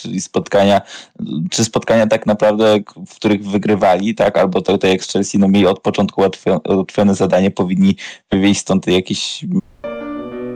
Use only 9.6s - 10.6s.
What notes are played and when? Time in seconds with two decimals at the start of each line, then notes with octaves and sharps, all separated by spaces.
9.84 A#3 D5
10.01 D4
10.16 B2
10.31 B2